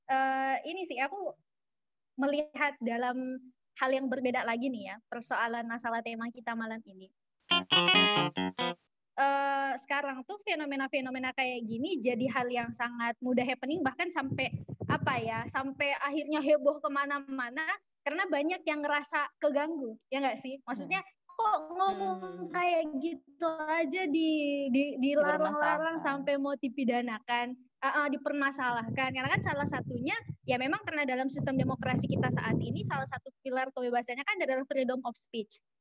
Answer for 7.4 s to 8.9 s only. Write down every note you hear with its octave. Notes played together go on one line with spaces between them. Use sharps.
F#2 F4
D3 F#4
F3
F#4
F#2 G#3 G#4
D3 F3
F#2
F3 B3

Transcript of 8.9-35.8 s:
uh, sekarang tuh fenomena-fenomena kayak gini jadi hal yang sangat mudah happening bahkan sampai apa ya sampai akhirnya heboh ke mana-mana karena banyak yang ngerasa keganggu ya nggak sih maksudnya kok ngomong hmm. kayak gitu aja di di dilarang-larang sampai mau dipidanakan uh, uh, dipermasalahkan karena kan salah satunya ya memang karena dalam sistem demokrasi kita saat ini salah satu pilar kebebasannya kan adalah freedom of speech